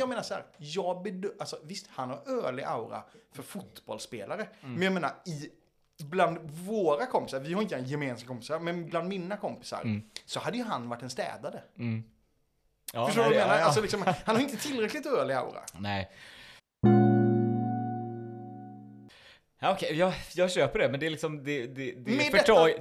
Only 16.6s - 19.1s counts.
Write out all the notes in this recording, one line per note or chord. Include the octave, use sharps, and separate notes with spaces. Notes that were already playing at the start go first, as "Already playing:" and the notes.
A#2 G#3 A#3 C#4 F4 F#5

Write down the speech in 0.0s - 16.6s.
jag menar så här. Jag bedö- alltså, visst, han har ölig aura för fotbollsspelare. Mm. Men jag menar, i, bland våra kompisar, vi har inte en gemensam kompisar, men bland mina kompisar, Mm. så hade ju han varit en städare. ja, Förstår du vad jag menar? ja, ja. Alltså, liksom, han har inte tillräckligt ölig aura. Nej.